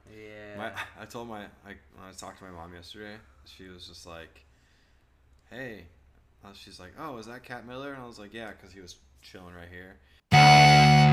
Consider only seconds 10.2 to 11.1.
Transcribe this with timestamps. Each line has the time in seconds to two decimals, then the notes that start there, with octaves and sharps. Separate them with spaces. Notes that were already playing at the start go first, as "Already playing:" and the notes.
10.33 D2 F#5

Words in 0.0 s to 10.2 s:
Yeah. My, I told my like when I talked to my mom yesterday, she was just like, "Hey," uh, she's like, "Oh, is that Cat Miller?" And I was like, "Yeah," because he was chilling right here.